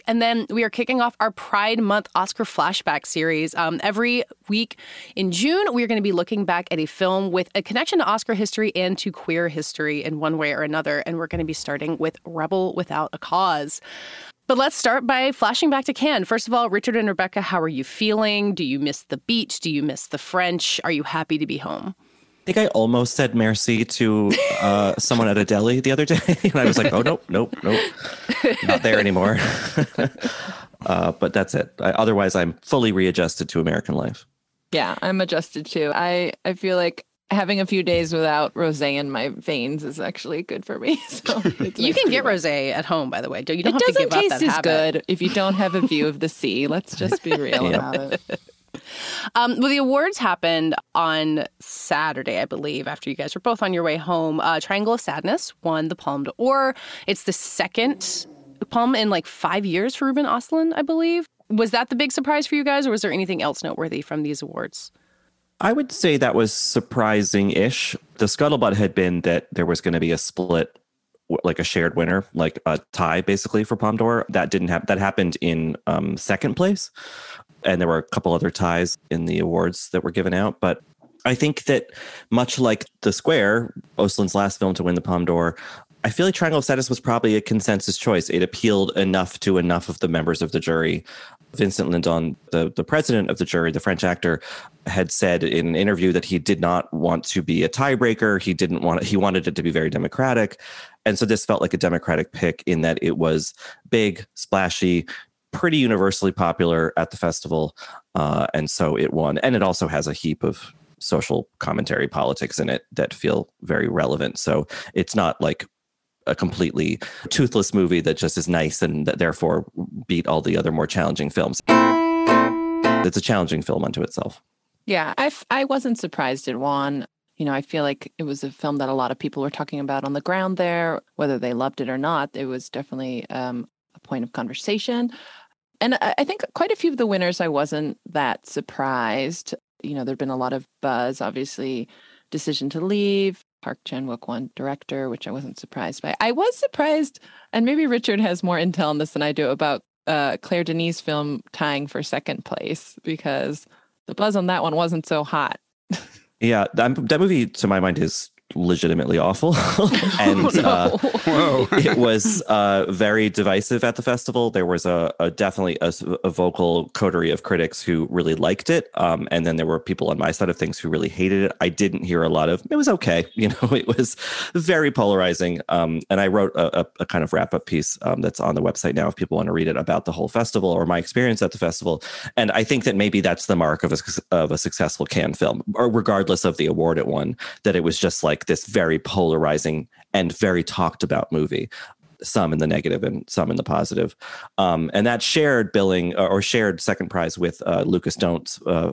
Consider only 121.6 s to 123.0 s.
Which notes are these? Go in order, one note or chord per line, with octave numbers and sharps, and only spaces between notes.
A#2 A3 C4 E4
A#2 A3 C4
A#2 A3 C4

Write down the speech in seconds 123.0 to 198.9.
It's a challenging film unto itself. Yeah, I, wasn't surprised it won. You know, I feel like it was a film that a lot of people were talking about on the ground there, whether they loved it or not. It was definitely um, a point of conversation. And I, think quite a few of the winners, I wasn't that surprised. You know, there'd been a lot of buzz, obviously, Decision to Leave, Park Chan Wook won director, which I wasn't surprised by. I was surprised, and maybe Richard has more intel on this than I do about uh, Claire Denis' film tying for second place because the buzz on that one wasn't so hot. yeah, that, that movie, to my mind, is legitimately awful. and oh, no. uh, it was uh, very divisive at the festival. There was a, a definitely a, a, vocal coterie of critics who really liked it. Um, and then there were people on my side of things who really hated it. I didn't hear a lot of, it was okay. You know, it was very polarizing. Um, and I wrote a, a kind of wrap up piece um, that's on the website now if people want to read it about the whole festival or my experience at the festival. And I think that maybe that's the mark of a, of a successful Cannes film, or regardless of the award it won, that it was just like, like this very polarizing and very talked about movie some in the negative and some in the positive. Um, and that shared billing uh, or shared second prize with uh, Lukas Dhont's uh,